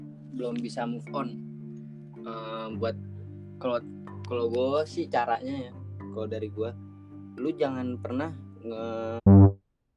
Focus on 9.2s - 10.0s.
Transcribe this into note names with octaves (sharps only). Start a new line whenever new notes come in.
G2